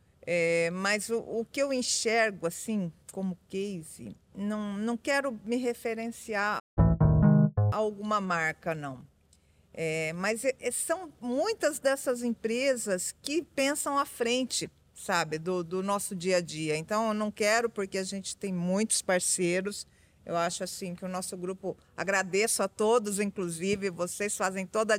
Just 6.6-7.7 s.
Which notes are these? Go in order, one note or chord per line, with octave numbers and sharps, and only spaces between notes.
G#1 C#2 A2 E3
E1 C2 A2 D#3
C3 D#3 G#3
G#2